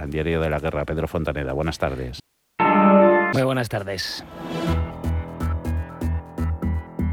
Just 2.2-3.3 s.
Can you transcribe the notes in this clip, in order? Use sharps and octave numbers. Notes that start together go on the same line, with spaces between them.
G3 G#3 D4 F4 A4
F4